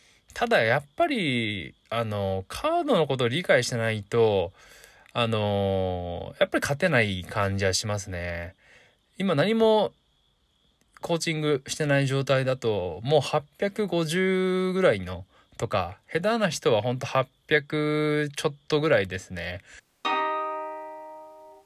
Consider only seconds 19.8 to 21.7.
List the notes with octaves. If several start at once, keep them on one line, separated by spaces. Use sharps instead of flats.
D#4 G4 D#6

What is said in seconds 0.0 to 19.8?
ただやっぱり、あの、カードのことを理解してないと、あの、やっぱり勝てない感じはしますね。今何も コーチングしてない状態だと、もう850ぐらいの とか、下手な人はほんと800ちょっとぐらいですね、